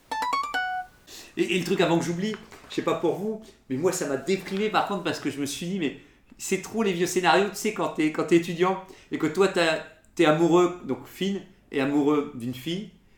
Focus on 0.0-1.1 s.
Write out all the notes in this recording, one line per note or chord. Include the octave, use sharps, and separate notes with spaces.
A5
B5
C#6
D6
F#5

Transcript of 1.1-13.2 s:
Et, et le truc avant que j'oublie, je sais pas pour vous, mais moi ça m'a déprimé par contre parce que je me suis dit, mais c'est trop les vieux scénarios, tu sais, quand t'es quand t'es étudiant et que toi t'es amoureux, donc Finn est amoureux d'une fille.